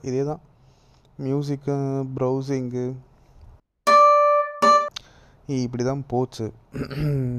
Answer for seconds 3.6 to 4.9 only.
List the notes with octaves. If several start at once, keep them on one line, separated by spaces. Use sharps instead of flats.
D5
D5